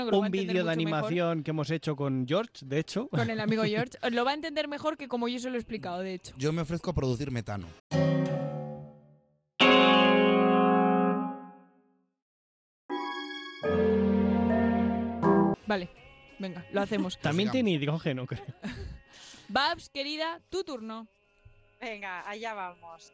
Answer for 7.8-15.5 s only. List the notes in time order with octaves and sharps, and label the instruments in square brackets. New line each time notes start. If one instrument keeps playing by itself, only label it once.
[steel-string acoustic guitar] D#3 F#3 C4
D2
[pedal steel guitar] F#3 G#3 C4 G#4 C#5
[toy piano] D4 F4 F#4 [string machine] C#6 G#6
[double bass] F2 A#3 [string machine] G3 [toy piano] D#4 A4 D5
[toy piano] E5
[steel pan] E3 G3